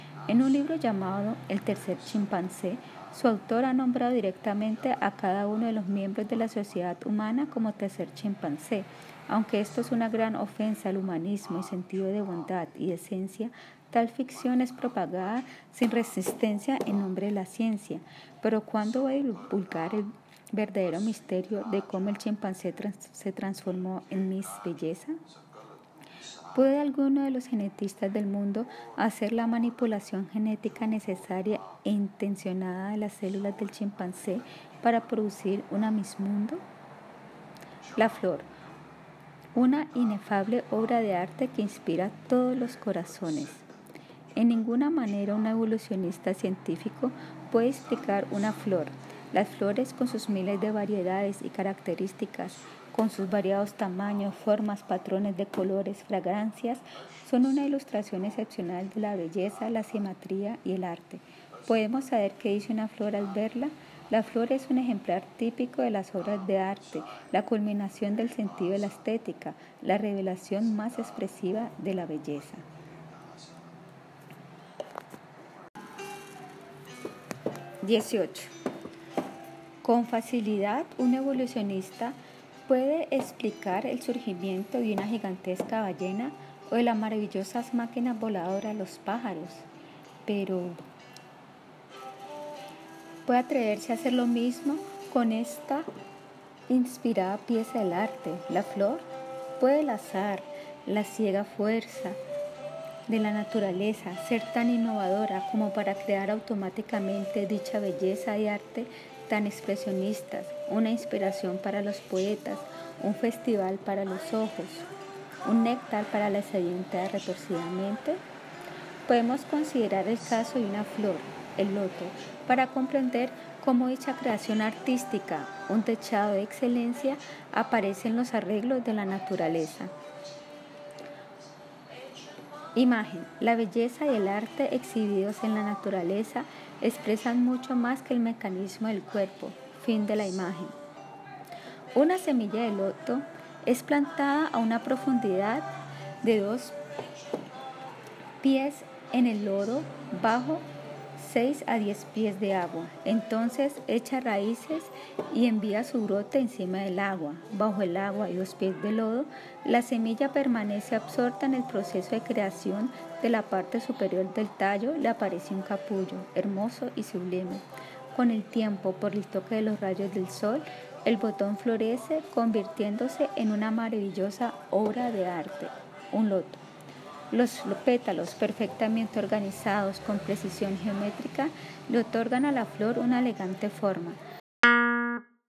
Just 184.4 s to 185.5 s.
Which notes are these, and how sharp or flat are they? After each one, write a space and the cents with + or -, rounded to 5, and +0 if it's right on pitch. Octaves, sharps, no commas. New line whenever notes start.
A#3 +35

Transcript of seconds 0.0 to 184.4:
En un libro llamado El tercer chimpancé, su autor ha nombrado directamente a cada uno de los miembros de la sociedad humana como tercer chimpancé. Aunque esto es una gran ofensa al humanismo y sentido de bondad y esencia, tal ficción es propagada sin resistencia en nombre de la ciencia. Pero ¿cuándo va a divulgar el verdadero misterio de cómo el chimpancé se transformó en Miss Belleza? ¿Puede alguno de los genetistas del mundo hacer la manipulación genética necesaria e intencionada de las células del chimpancé para producir una Miss Mundo? La flor, una inefable obra de arte que inspira todos los corazones. En ninguna manera un evolucionista científico puede explicar una flor. Las flores con sus miles de variedades y características con sus variados tamaños, formas, patrones de colores, fragancias, son una ilustración excepcional de la belleza, la simetría y el arte. Podemos saber qué dice una flor al verla. La flor es un ejemplar típico de las obras de arte, la culminación del sentido de la estética, la revelación más expresiva de la belleza. 18. Con facilidad, un evolucionista puede explicar el surgimiento de una gigantesca ballena o de las maravillosas máquinas voladoras los pájaros, pero puede atreverse a hacer lo mismo con esta inspirada pieza del arte. La flor puede el azar, la ciega fuerza de la naturaleza, ser tan innovadora como para crear automáticamente dicha belleza y arte tan expresionistas, una inspiración para los poetas, un festival para los ojos, un néctar para la sedienta retorcidamente? Podemos considerar el caso de una flor, el loto, para comprender cómo dicha creación artística, un techado de excelencia, aparece en los arreglos de la naturaleza. Imagen. La belleza y el arte exhibidos en la naturaleza expresan mucho más que el mecanismo del cuerpo. Fin de la imagen. Una semilla de loto es plantada a una profundidad de dos pies en el lodo bajo 6 a 10 pies de agua. Entonces echa raíces y envía su brote encima del agua. Bajo el agua y dos pies de lodo, la semilla permanece absorta en el proceso de creación de la parte superior del tallo. Le aparece un capullo, hermoso y sublime. Con el tiempo, por el toque de los rayos del sol, el botón florece convirtiéndose en una maravillosa obra de arte, un loto. Los pétalos perfectamente organizados con precisión geométrica le otorgan a la flor una elegante forma.